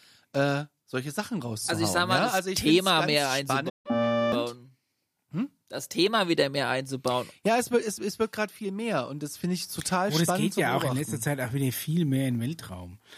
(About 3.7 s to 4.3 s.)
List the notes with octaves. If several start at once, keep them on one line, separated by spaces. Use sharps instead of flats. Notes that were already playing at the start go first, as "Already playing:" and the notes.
A#2 D5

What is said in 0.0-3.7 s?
äh, solche Sachen rauszuhauen. also ich sag mal, ja? das also Thema mehr spannend.